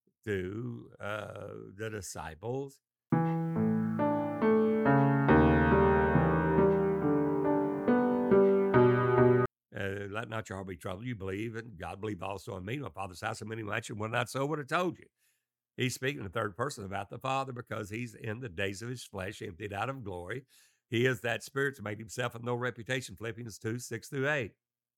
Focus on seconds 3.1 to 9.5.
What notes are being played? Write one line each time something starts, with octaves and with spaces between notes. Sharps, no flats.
E3
A2
D4
A3
C#3
D#2
G3
E3
G3
D3
D4
B3
G3
B2
B2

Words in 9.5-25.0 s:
uh, let not your heart be troubled. You believe, and God believe also in me. My Father's house in many mansions. Well, not so would have told you. He's speaking in the third person about the Father because he's in the days of his flesh, emptied out of glory. He is that spirit to make himself of no reputation. Philippians 2, 6 through 8.